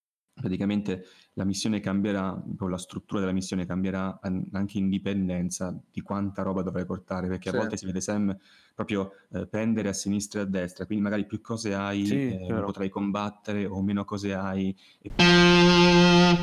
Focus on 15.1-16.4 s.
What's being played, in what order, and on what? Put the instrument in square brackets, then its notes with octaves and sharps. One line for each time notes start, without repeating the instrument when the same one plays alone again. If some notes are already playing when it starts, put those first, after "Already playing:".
[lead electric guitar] F3